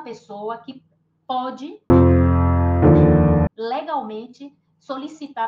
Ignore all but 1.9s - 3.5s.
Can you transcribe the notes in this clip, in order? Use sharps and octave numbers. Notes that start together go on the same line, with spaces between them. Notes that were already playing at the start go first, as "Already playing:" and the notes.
Already playing: F2 C3 F3 C4
D#2 D3 F3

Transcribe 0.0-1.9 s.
pessoa que pode